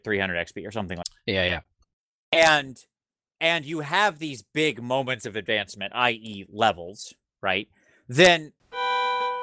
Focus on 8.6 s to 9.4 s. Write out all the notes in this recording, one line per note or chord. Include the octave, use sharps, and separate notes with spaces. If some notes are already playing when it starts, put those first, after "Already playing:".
B4 G5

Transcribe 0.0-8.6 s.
300 XP or something like that. Yeah, yeah. And and you have these big moments of advancement, i.e., levels, right? Then